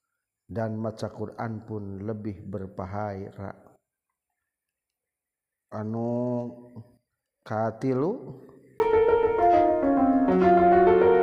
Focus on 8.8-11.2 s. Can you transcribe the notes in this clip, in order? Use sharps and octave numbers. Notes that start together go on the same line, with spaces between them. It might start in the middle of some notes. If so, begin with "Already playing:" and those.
Already playing: A4 A#4
A4
A#4
A4
F4
D#4
D#4
C#4
C4
F#3
F4
F4
F#4
A4
A#4